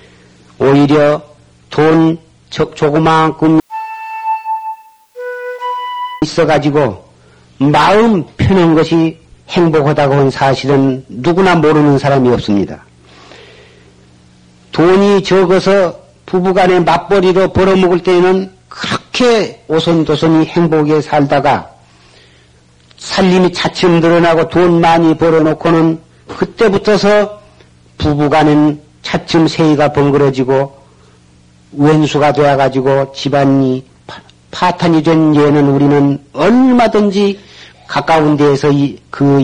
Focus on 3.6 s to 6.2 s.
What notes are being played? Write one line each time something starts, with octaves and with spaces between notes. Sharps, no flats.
A5
B4
B5